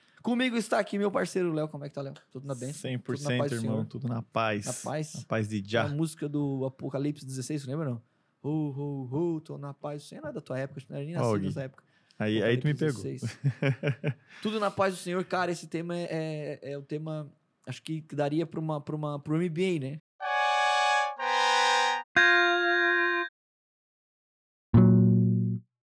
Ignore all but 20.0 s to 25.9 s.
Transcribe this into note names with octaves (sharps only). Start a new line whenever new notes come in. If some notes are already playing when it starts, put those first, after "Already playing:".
C#5 D5 F#5 G#5
B3 B4 C5 G5 G#5 A#5
F4 G6 G#6 A#6
A#2 F#3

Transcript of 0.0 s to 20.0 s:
Comigo está aqui meu parceiro Léo. Como é que tá, Léo? Tudo na bem? 100%, tudo na paz irmão. Tudo na paz. Na paz. Na paz de já. A música do Apocalipse 16, você lembra não? Ho, ho, ho, tô na paz. Isso não é da tua época, não era nem nascido nessa época. Aí, aí tu me pegou. Tudo na paz do Senhor, cara. Esse tema é, é, é o tema. Acho que daria para uma, pra uma, pro MBA, né?